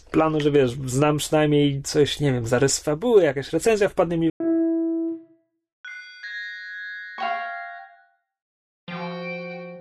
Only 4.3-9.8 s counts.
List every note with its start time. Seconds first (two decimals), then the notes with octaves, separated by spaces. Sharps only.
4.40 E4
5.85 F#6 C7
6.23 G#6 A#6
7.18 F5 G5 C#6
8.88 F3 F#4 G5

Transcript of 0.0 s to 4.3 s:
planu, że wiesz, znam przynajmniej coś, nie wiem, zarys fabuły, jakaś recenzja wpadnie mi